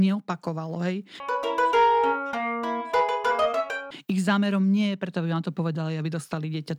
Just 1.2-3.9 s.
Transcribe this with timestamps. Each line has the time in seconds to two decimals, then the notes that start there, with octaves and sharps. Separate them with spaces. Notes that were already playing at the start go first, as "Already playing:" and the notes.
Already playing: C#4
1.29 B4
1.43 E4 A#4
1.58 B4
1.73 G#4 A#4
2.04 C#4
2.33 A#3
2.63 E4
2.94 G#4 B4
3.09 B4
3.24 A#3 B4
3.39 D#5
3.54 C#4 E5
3.70 G5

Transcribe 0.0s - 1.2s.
neopakovalo. Hej.